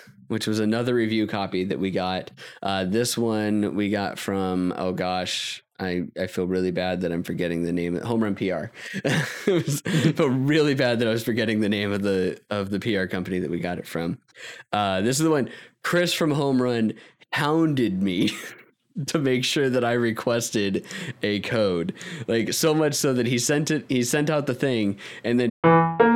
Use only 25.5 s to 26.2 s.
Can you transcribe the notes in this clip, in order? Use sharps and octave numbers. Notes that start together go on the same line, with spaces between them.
E3
A#3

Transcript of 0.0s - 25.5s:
which was another review copy that we got. Uh, this one we got from oh gosh, I, I feel really bad that I'm forgetting the name. Of Home Run PR. I feel really bad that I was forgetting the name of the of the PR company that we got it from. Uh, this is the one. Chris from Home Run hounded me to make sure that I requested a code. Like so much so that he sent it he sent out the thing and then